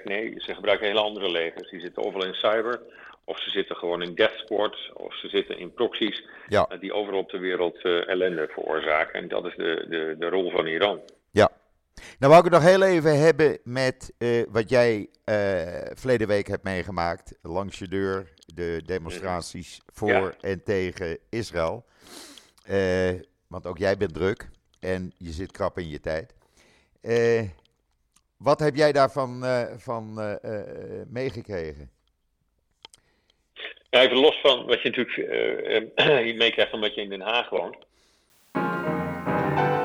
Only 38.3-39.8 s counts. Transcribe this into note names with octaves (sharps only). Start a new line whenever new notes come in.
F3 G#3 A#3 C#4
F2 A#3 D#4
C2 F2 G#2 C#3 E3 G3
D2 G2
F4 A4 B4 F#5 G5 A5